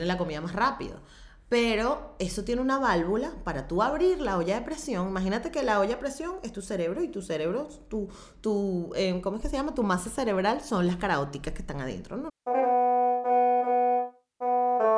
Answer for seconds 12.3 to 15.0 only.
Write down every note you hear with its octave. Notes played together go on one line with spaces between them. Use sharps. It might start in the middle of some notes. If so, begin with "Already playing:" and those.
B3
C4
B3
B3
B3
B3
A3